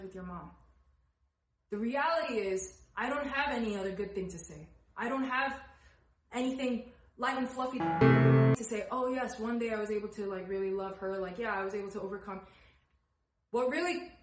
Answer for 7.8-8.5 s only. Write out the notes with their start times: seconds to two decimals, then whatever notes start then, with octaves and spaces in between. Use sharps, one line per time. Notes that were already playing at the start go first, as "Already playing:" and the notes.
Already playing: F#1 E3
8.01 C3 A3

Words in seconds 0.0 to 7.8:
with your mom? The reality is, I don't have any other good thing to say. I don't have anything light and fluffy